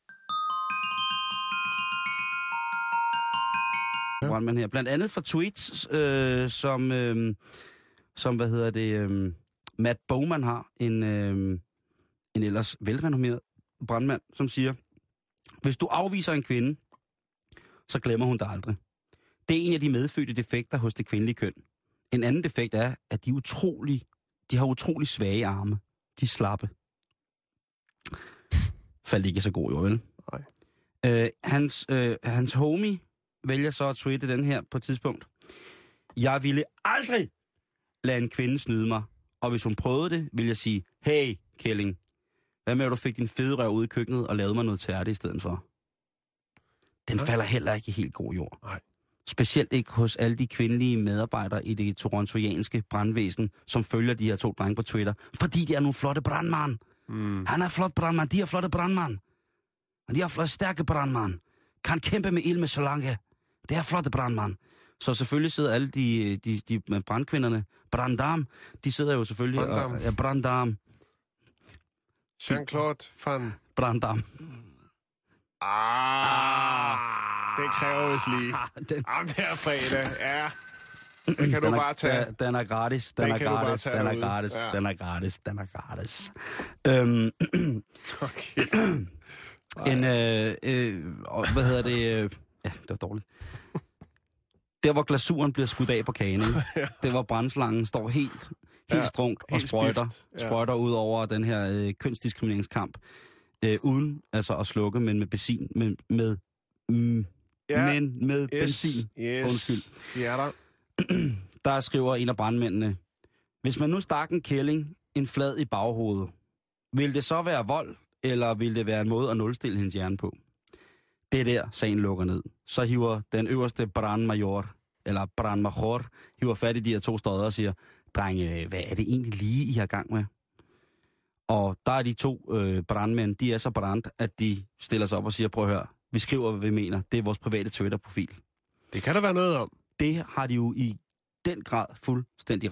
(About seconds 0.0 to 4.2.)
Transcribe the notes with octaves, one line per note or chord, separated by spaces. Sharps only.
G6
D#6
C6
G6 D#7
F7
C6
G7
G6 F7
C6 F7
F6 D#7
D#7
C6
F7
F6 F7
C#7
C6
D#7
F6
A#5
F6
A#5
G6 F7
C6 F7
G6 D#7
C6 C#7
F6 F7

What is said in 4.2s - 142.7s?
ja. Brandmænd her. Blandt andet for tweets, øh, som, øh, som, hvad hedder det, øh, Matt Bowman har, en, øh, en ellers velrenommeret brandmand, som siger, hvis du afviser en kvinde, så glemmer hun dig aldrig. Det er en af de medfødte defekter hos det kvindelige køn. En anden defekt er, at de, er utrolig, de har utrolig svage arme. De er slappe faldt ikke så god, jo vel? Nej. Øh, hans, øh, hans homie vælger så at tweete den her på et tidspunkt. Jeg ville aldrig lade en kvinde snyde mig, og hvis hun prøvede det, ville jeg sige, hey, Kælling, hvad med, at du fik din fede røv ud i køkkenet og lavede mig noget tærte i stedet for? Den falder heller ikke i helt god jord. Nej. Specielt ikke hos alle de kvindelige medarbejdere i det torontoianske brandvæsen, som følger de her to drenge på Twitter, fordi de er nogle flotte brandmænd. Mm. Han er flot brandmand, de er flotte brandmand. Og de er flotte, stærke brandmand. Kan kæmpe med ild med salange. Det er flotte brandmand. Så selvfølgelig sidder alle de, de, de med brandkvinderne, branddam, de sidder jo selvfølgelig... Branddam. Og, ja, branddam, Jean-Claude van... branddam. Ah, den kræver vist lige. Den, Jamen, det er fredag, ja. Det kan du den, bare er, tage. den, den er gratis, den, Den er du bare gratis, den er gratis, Ja. den er gratis, den er gratis. Øhm, Okay. En, øh, øh, hvad hedder det? Øh, ja, det var dårligt. Der, hvor glasuren bliver skudt af på kagen, ikke? det hvor brændslangen står helt, helt Ja, ja, strungt og helt sprøjter, spift, ja. sprøjter ud over den her øh, kønsdiskrimineringskamp. Øh, uden altså at slukke, men med benzin, med, med, mm, Ja, men med benzin. Yes. Undskyld. Er der. Der skriver en af brandmændene, hvis man nu stak en kælling en flad i baghovedet, vil det så være vold, eller vil det være en måde at nulstille hendes hjerne på? Det er der, sagen lukker ned. Så hiver den øverste brandmajor, eller brandmajor, hiver fat i de her to stodder og siger, drenge, hvad er det egentlig lige, I har gang med? Og der er de to øh, brandmænd, de er så brændt, at de stiller sig op og siger, prøv at høre, vi skriver, hvad vi mener. Det er vores private Twitter-profil. Det kan der være noget om. Det har de jo i den grad fuldstændig